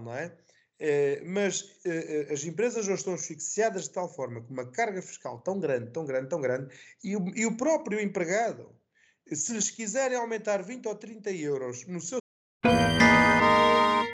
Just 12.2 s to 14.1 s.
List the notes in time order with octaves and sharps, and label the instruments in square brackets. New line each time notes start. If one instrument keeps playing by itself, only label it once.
[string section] G#1 E2 G6 [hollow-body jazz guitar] A#3 B4 F5
[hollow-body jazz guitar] A#3 [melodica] D#4 G#4 B4 [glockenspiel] A6 B6 C7
[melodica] G#3 D#4 [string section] A#4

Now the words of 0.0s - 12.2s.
não é? Eh, mas as empresas hoje estão asfixiadas de tal forma, com uma carga fiscal tão grande, tão grande, tão grande, e o, e o próprio empregado se lhes quiserem aumentar 20 ou 30 euros no seu